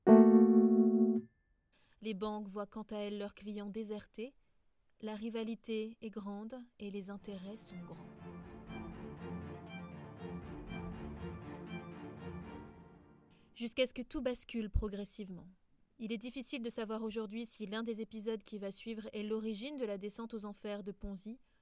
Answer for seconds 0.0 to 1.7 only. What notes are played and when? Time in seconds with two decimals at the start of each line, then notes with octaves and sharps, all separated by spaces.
0.07 A3 A#3 F#4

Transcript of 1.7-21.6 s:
Les banques voient quant à elles leurs clients désertés. La rivalité est grande et les intérêts sont grands. Jusqu'à ce que tout bascule progressivement. Il est difficile de savoir aujourd'hui si l'un des épisodes qui va suivre est l'origine de la descente aux enfers de Ponzi,